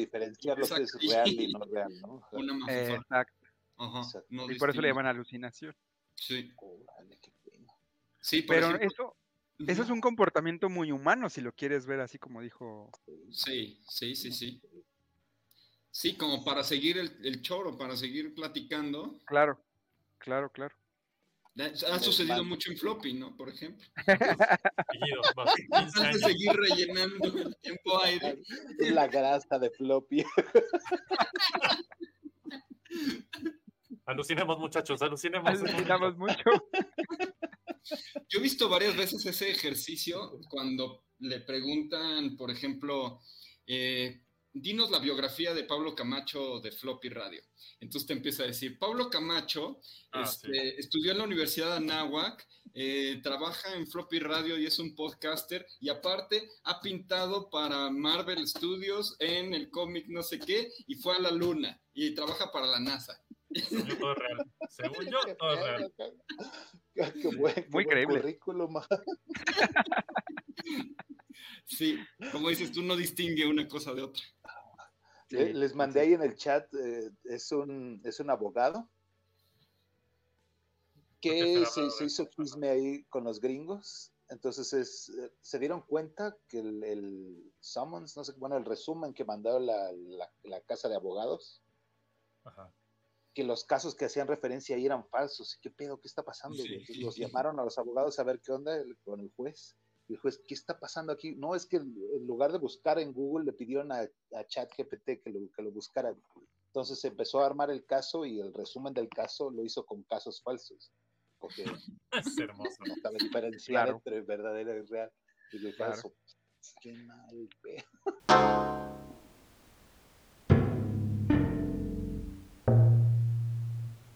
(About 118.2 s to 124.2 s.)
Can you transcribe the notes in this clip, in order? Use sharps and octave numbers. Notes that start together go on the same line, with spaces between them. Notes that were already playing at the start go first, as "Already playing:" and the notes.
C#2 D#4 F#4 A4 C5
F#1 D2 G#2 B3
F1 C2 F#2 D4
A#2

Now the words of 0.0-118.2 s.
diferenciar lo que es real y no real, ¿no? Una Eh, exacto. Ajá, exacto. no Y por eso le llaman alucinación. Sí, Órale, qué pena. sí, por Pero ejemplo. eso, eso es un comportamiento muy humano, si lo quieres ver así como dijo. Sí, sí, sí, sí. Sí, como para seguir el, el choro, para seguir platicando. Claro, claro, claro. Ha sucedido mucho en floppy, ¿no? Por ejemplo. Seguido, va, 15 Antes de seguir rellenando el tiempo aire. Es la grasa de floppy. Alucinemos, muchachos, alucinemos. Alucinamos mucho. Yo he visto varias veces ese ejercicio cuando le preguntan, por ejemplo, eh, dinos la biografía de Pablo Camacho de Floppy Radio. Entonces te empieza a decir, Pablo Camacho Ah, este, sí. estudió en la Universidad de Anáhuac, eh, trabaja en Floppy Radio y es un podcaster, y aparte ha pintado para Marvel Studios en el cómic no sé qué, y fue a la luna, y trabaja para la NASA. Según yo, todo es real. Según yo, todo es real. Qué, qué buen, qué Muy creíble. currículum. Sí, como dices, tú no distingue una cosa de otra. Sí, Les mandé sí. ahí en el chat, eh, es, un, es un abogado ¿Por qué que se, hizo chisme ahí con los gringos. Entonces es, eh, se dieron cuenta que el, el summons, no sé, bueno, el resumen que mandaron la, la- la casa de abogados, Ajá. Que los casos que hacían referencia ahí eran falsos. ¿Qué pedo? ¿Qué está pasando? Sí. Entonces los llamaron a los abogados a ver qué onda el- con el juez. Y el juez, ¿qué está pasando aquí? No, es que en lugar de buscar en Google le pidieron a, a ChatGPT que lo, que lo buscara. Entonces se empezó a armar el caso y el resumen del caso lo hizo con casos falsos. Porque Es hermoso. no sabe diferenciar Claro. entre verdadero y real. Y el Claro. falso. Qué mal pedo.